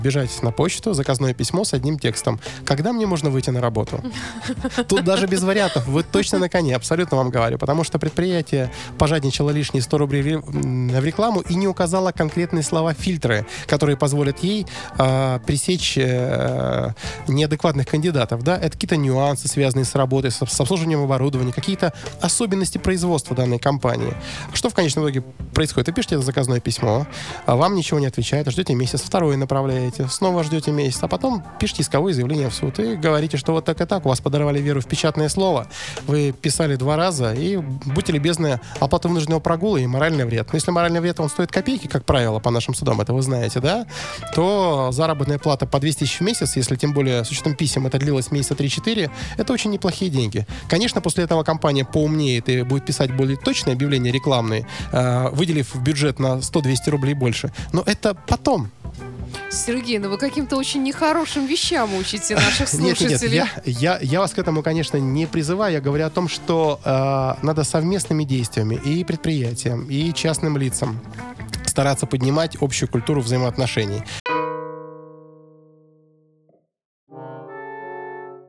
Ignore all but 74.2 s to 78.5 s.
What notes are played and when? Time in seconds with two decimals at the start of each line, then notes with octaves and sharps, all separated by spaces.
74.26 D#3 B4
77.10 C3 D#3 C#4 G4
77.48 C#3 A4
77.81 F#3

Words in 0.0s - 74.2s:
Бежать на почту, заказное письмо с одним текстом. Когда мне можно выйти на работу? Тут даже без вариантов. Вы точно на коне, абсолютно вам говорю. Потому что предприятие пожадничало лишние 100 рублей в рекламу и не указало конкретные слова-фильтры, которые позволят ей а, пресечь э, неадекватных кандидатов. Да? Это какие-то нюансы, связанные с работой, с, с обслуживанием оборудования, какие-то особенности производства данной компании. Что в конечном итоге происходит? Вы пишете это заказное письмо, а вам ничего не отвечает, ждете месяц, второе направляете, снова ждете месяц, а потом пишете исковое заявление в суд и говорите, что вот так и так, у вас подорвали веру в печатное слово, вы писали два раза, и будьте любезны, оплата вынужденного прогула и моральный вред. Но если моральный вред, он стоит копейки, как правило, по нашим судам, это вы знаете, да, то заработная плата по 200 тысяч в месяц, если тем более с учетом писем это длилось месяца 3-4, это очень неплохие деньги. Конечно, после этого компания поумнеет и будет писать более точные объявления рекламные, э, выделив в бюджет на 100-200 рублей больше. Но это потом. Сергей, ну вы каким-то очень нехорошим вещам учите наших Нет, нет, нет, слушателей. я, я, я вас к этому, конечно, не призываю. Я говорю о том, что э, надо совместными действиями и предприятиям, и частным лицам стараться поднимать общую культуру взаимоотношений.